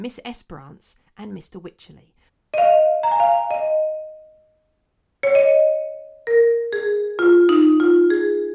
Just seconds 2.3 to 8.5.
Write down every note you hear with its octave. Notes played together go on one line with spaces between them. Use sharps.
D#5
F5
A#5
G#5
F5
D#5
C#5
D#5
A#4
G#4
F4
D#4
F4
G#4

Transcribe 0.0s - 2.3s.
Miss Esperance and Mr. Wycherley.